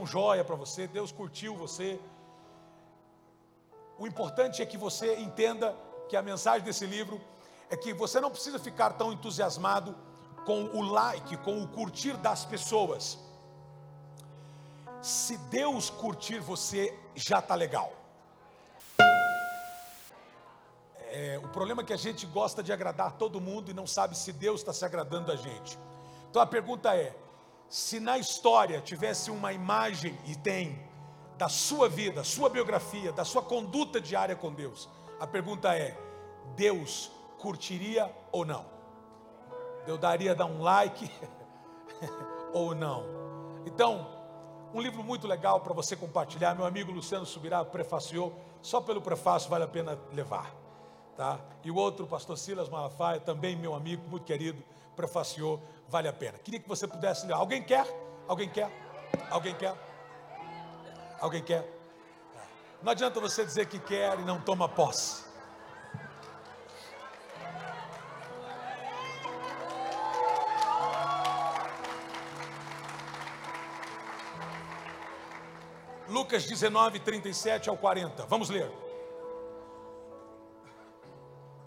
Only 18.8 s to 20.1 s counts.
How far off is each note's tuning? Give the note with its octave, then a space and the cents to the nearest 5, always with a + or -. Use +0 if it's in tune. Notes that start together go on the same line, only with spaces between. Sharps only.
F5 +25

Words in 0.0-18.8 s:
joia para você, Deus curtiu você. O importante é que você entenda que a mensagem desse livro é que você não precisa ficar tão entusiasmado com o like, com o curtir das pessoas. Se Deus curtir você, já está legal.